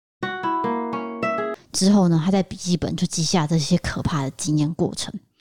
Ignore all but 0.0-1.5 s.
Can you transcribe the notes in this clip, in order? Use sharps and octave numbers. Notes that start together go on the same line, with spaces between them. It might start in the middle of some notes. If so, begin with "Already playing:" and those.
F#4
E4
A#3
C#4
E5
G#4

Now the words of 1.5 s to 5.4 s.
之后呢，他在笔记本就记下这些可怕的经验过程。